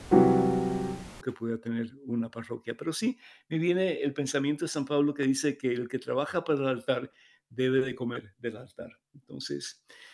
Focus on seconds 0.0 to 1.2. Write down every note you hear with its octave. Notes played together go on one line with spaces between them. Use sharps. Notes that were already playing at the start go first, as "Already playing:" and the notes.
C3 E3 F#3 G3 F#4